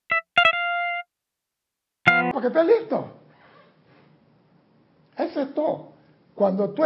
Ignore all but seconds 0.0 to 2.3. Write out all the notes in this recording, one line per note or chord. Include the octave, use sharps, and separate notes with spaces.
E5
F5
E5
F5
F3 B3 F5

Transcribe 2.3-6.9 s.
para que estés listo. Eso es todo. Cuando tú